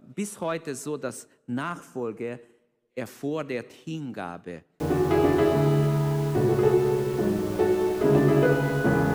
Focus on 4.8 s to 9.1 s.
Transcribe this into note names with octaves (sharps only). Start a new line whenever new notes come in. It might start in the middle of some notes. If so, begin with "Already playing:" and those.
Already playing: F#1 E2 D3
D4 F#4
E4 G#4
D4 F#4
E4 G#4
D2 D3 A3
C#2 B2 A3 D4 F#4
F#4 A4
G#4
F#4 A4
A1 G#2 F#3 A3
F#4 A4
D2 C#3 G#3 E4 G#4
D4 F#4
E4 G#4
G#4 B4
E1 E2 C#3 E3